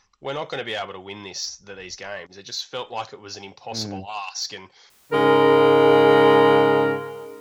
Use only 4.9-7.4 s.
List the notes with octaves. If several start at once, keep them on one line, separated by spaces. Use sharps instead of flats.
G#2 C#3 G#3 A#4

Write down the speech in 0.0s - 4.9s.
we're not going to be able to win this these games. It just felt like it was an impossible ask, and